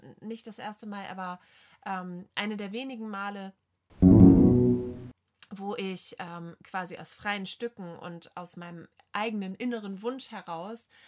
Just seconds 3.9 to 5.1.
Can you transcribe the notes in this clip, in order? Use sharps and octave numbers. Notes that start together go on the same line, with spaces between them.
F#2
A2
F#2
A2
B2